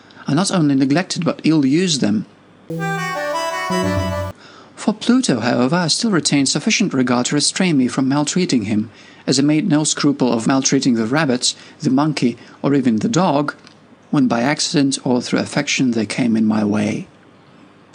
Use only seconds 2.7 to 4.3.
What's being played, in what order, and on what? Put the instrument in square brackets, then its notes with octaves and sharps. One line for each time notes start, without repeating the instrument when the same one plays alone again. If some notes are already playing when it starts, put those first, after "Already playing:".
Already playing: [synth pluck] E3
[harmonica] G4
F#4
D4
E4
F#4
[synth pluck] F#3 [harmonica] E4
[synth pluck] G2 [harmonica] D4
[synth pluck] F#2 [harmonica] E4
[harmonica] D4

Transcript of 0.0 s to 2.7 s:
I not only neglected but ill used them.